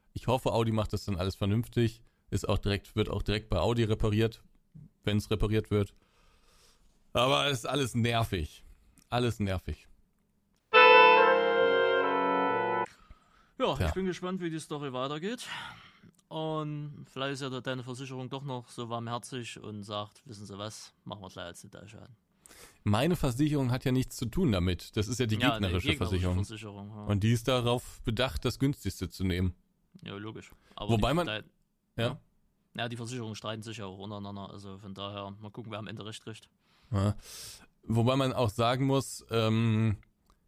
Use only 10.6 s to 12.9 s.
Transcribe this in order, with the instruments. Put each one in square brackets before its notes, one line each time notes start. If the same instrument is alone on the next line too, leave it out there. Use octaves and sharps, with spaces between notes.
[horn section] G#2 F3 A4 B4
A#4 C5
F#2 C#3 F#3
A4 B4
A#2 F#3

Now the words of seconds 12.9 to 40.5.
Ja, Ja. ich bin gespannt, wie die Story weitergeht. Und vielleicht ist ja deine Versicherung doch noch so warmherzig und sagt, wissen Sie was, machen wir gleich als Detailschaden. Meine Versicherung hat ja nichts zu tun damit. Das ist ja die Ja, gegnerische, eine Versicherung. Versicherung ja. Und die ist darauf bedacht, das günstigste zu nehmen. ja, logisch. Aber Wobei die man- streiten- Ja. Ja, die Versicherungen streiten sich ja auch untereinander. Also von daher, mal gucken, wer am Ende recht kriegt. ja. Wobei man auch sagen muss, ähm,